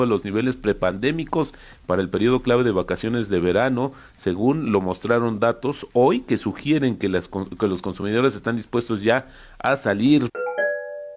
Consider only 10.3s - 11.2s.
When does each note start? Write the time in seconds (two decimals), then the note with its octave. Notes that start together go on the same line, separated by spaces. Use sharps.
10.35 B4
10.46 G#5
10.58 D5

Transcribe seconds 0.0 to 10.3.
a los niveles prepandémicos para el periodo clave de vacaciones de verano, según lo mostraron datos hoy que sugieren que, que los consumidores están dispuestos ya a salir